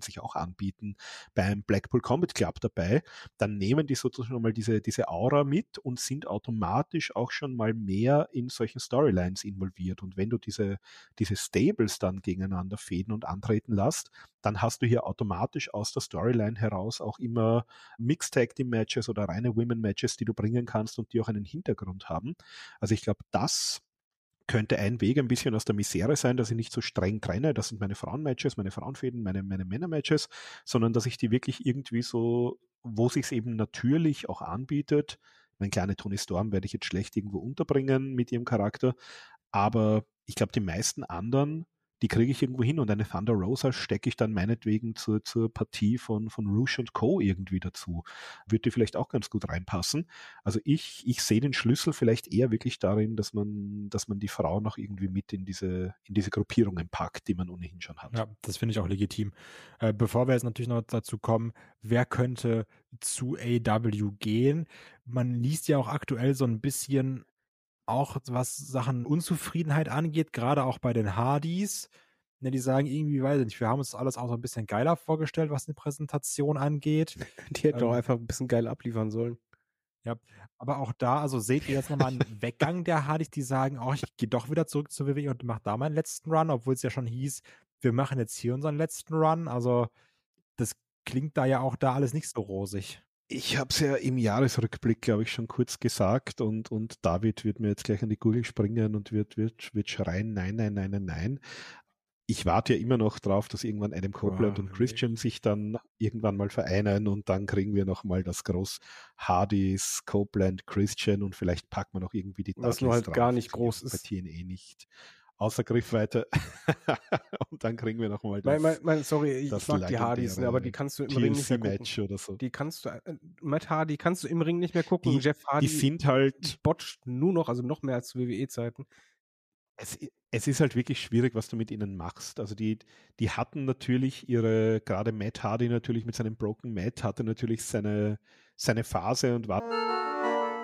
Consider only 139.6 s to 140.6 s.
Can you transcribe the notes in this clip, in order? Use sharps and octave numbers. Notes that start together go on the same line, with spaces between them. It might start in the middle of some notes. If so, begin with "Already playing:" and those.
Already playing: A#3
A4 F6
F#4 F6
D4
A#3 B5
A4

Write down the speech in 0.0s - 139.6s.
sich auch anbieten beim Blackpool Combat Club dabei. Dann nehmen die sozusagen mal diese, diese Aura mit und sind automatisch auch schon mal mehr in solchen Storylines involviert. Und wenn du diese, diese Stables dann gegeneinander fäden und antreten arbeiten lässt, dann hast du hier automatisch aus der Storyline heraus auch immer Mixed Tag Team Matches oder reine Women Matches, die du bringen kannst und die auch einen Hintergrund haben. Also ich glaube, das könnte ein Weg ein bisschen aus der Misere sein, dass ich nicht so streng trenne, das sind meine Frauenmatches, meine Frauenfäden, meine, meine Männermatches, sondern dass ich die wirklich irgendwie so, wo sich es eben natürlich auch anbietet, mein kleine Tony Storm werde ich jetzt schlecht irgendwo unterbringen mit ihrem Charakter, aber ich glaube, die meisten anderen die kriege ich irgendwo hin und eine Thunder Rosa stecke ich dann meinetwegen zur, zur Partie von, von Rouge und Co. irgendwie dazu. Würde vielleicht auch ganz gut reinpassen. Also ich, ich sehe den Schlüssel vielleicht eher wirklich darin, dass man, dass man die Frau noch irgendwie mit in diese, in diese Gruppierungen packt, die man ohnehin schon hat. Ja, das finde ich auch legitim. Äh, bevor wir jetzt natürlich noch dazu kommen, wer könnte zu AW gehen? Man liest ja auch aktuell so ein bisschen auch was Sachen Unzufriedenheit angeht, gerade auch bei den Hardys. Ne, die sagen irgendwie, weiß ich nicht, wir haben uns alles auch so ein bisschen geiler vorgestellt, was die Präsentation angeht. Die hätten ähm, auch einfach ein bisschen geil abliefern sollen. Ja, aber auch da, also seht ihr jetzt nochmal einen Weggang der Hardys, die sagen, oh, ich gehe doch wieder zurück zur WWE und mach da meinen letzten Run, obwohl es ja schon hieß, wir machen jetzt hier unseren letzten Run. Also das klingt da ja auch da alles nicht so rosig. Ich habe es ja im Jahresrückblick, glaube ich, schon kurz gesagt und, und David wird mir jetzt gleich an die Gurgel springen und wird, wird, wird schreien, nein, nein, nein, nein, nein. ich warte ja immer noch drauf, dass irgendwann Adam Copeland Oh, und Christian sich dann irgendwann mal vereinen und dann kriegen wir noch mal das groß Hardys, Copeland, Christian und vielleicht packen wir noch irgendwie die Was nur halt gar drauf. nicht Das groß bei ist. TNA nicht. Außer Griffweite. und dann kriegen wir noch mal das Mein, mein, mein, sorry, ich das mag die Hardys, legendäre aber die kannst du im Ring nicht mehr gucken. Oder so. Die kannst du, äh, Matt Hardy kannst du im Ring nicht mehr gucken. Die- Jeff Hardy Die sind halt botcht nur noch, also noch mehr als zu WWE-Zeiten. es, es ist halt wirklich schwierig, was du mit ihnen machst. Also die, die hatten natürlich ihre, gerade Matt Hardy natürlich mit seinem Broken Matt hatte natürlich seine, seine Phase und war